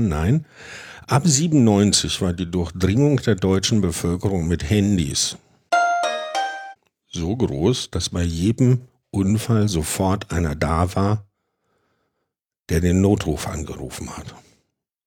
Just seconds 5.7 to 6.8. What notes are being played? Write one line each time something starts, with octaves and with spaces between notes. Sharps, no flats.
D#3 F5
A#3 D#5
D#3 G5